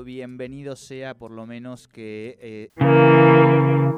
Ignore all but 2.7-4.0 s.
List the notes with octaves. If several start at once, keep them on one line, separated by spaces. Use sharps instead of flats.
C#3 E3 A#3